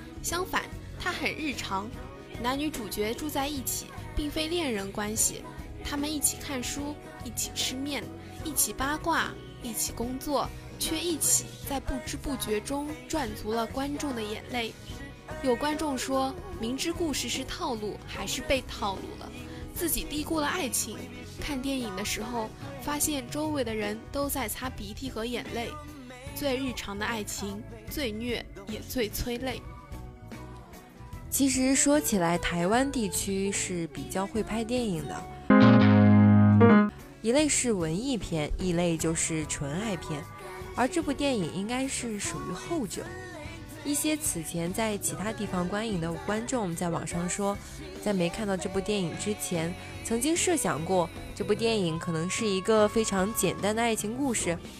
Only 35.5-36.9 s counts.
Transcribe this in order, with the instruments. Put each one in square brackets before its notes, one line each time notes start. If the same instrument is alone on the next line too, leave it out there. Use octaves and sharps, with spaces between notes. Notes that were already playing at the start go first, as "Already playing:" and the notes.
Already playing: [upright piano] G#3 C4
[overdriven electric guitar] A#2
G#2
[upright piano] A#3
G#3